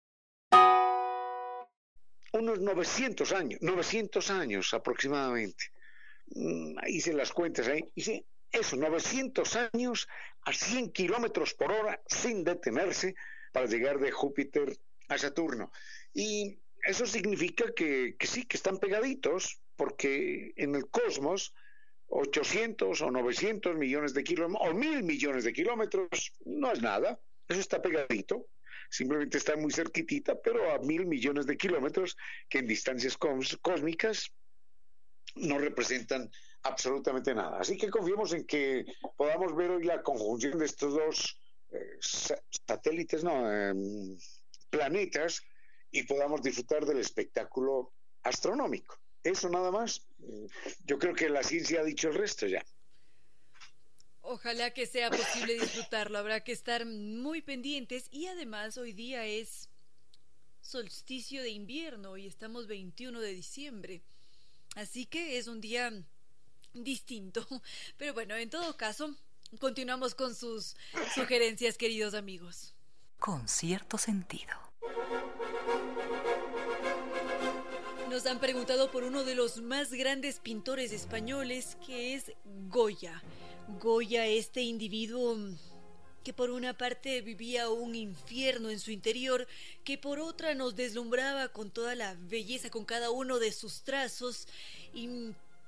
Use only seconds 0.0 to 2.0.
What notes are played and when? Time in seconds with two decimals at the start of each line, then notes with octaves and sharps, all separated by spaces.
0.52 F#4 B4 G#5 D#6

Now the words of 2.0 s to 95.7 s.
unos 900 años, 900 años aproximadamente. Mm, hice las cuentas, ahí hice eso, 900 años a 100 kilómetros por hora sin detenerse para llegar de Júpiter a Saturno. Y eso significa que, que sí, que están pegaditos, porque en el cosmos 800 o 900 millones de kilómetros o mil millones de kilómetros no es nada, eso está pegadito, simplemente está muy cerquitita, pero a mil millones de kilómetros que en distancias cósmicas no representan absolutamente nada. Así que confiemos en que podamos ver hoy la conjunción de estos dos eh, satélites, no, em, planetas, y podamos disfrutar del espectáculo astronómico. Eso nada más. Yo creo que la ciencia ha dicho el resto ya. Ojalá que sea posible disfrutarlo. Habrá que estar muy pendientes y además hoy día es solsticio de invierno y estamos 21 de diciembre. Así que es un día distinto. Pero bueno, en todo caso, continuamos con sus sugerencias, queridos amigos. Con cierto sentido. Nos han preguntado por uno de los más grandes pintores españoles, que es Goya. Goya, este individuo que por una parte vivía un infierno en su interior, que por otra nos deslumbraba con toda la belleza, con cada uno de sus trazos, y